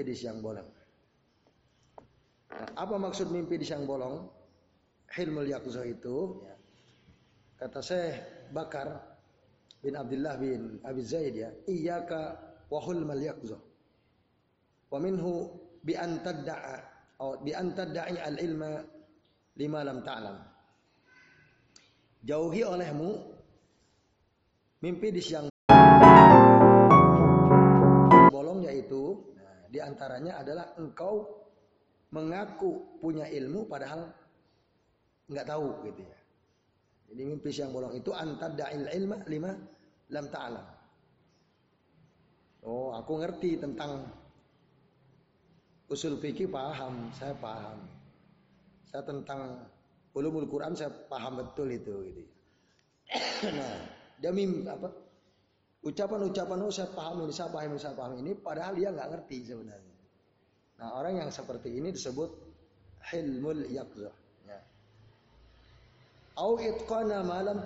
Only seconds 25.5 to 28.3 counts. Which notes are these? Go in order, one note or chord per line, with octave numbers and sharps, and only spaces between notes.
D#2 C#3 F#3 A3 C#4 G#5
D#2 C#3 F#3 A3 C#4 B5
A#5
A#2 G3 C4 A5
A#2 G3 C4
E2 C#3 F#3 C#6
E2 C#3 F#3
C#2 C#3 F#3
C#2 C#3 F#3
C3 F3 A#3 C#4 B5